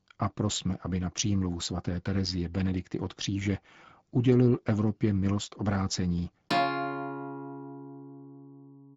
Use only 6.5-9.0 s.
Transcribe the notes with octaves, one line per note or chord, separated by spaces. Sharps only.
C#3 F4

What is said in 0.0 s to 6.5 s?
a prosme, aby na přímluvu svaté Terezie Benedikty od kříže udělil Evropě milost obrácení